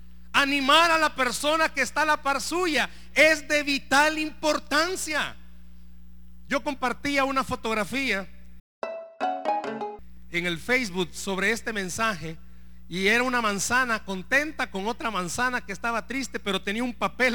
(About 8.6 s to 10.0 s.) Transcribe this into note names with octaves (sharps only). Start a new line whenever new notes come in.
E5
C#4 E5 F#5
D#4 G#5
C#3 A3
G#4